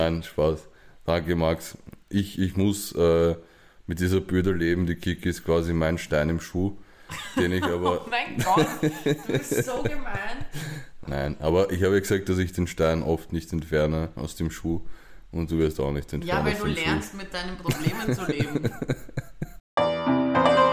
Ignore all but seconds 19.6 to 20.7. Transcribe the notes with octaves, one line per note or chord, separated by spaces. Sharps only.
E2 D5
C3 E3
E2 C5
D5
C5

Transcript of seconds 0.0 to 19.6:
Nein, Spaß. Danke, Max. Ich, ich muss äh, mit dieser Bürde leben. Die Kiki ist quasi mein Stein im Schuh, den ich aber Oh mein Gott, du bist so gemein. Nein, aber ich habe ja gesagt, dass ich den Stein oft nicht entferne aus dem Schuh und du wirst auch nicht Ja, entfernen weil du lernst, mit deinen Problemen zu leben.